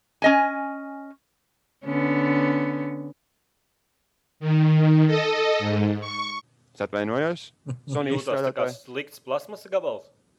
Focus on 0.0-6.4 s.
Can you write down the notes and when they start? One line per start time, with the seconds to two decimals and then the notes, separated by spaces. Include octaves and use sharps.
0.22 C#4 D#5 G#5
1.85 D3 B3 C#4
4.40 D#3
5.07 A4 D#5
5.59 G#2
6.01 C#6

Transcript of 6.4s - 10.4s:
Es atvainojos. Tā kā izstrādātāji. slikts plasmasa gabals.